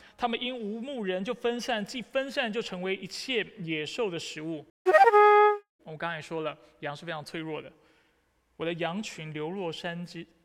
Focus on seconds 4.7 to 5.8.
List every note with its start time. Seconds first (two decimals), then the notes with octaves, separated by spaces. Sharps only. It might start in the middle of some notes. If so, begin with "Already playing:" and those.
4.86 F#4
4.92 D#5
4.99 G5
5.05 A#4
5.11 G#4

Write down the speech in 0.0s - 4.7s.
他们因无牧人就分散，既分散就成为一切野兽的食物。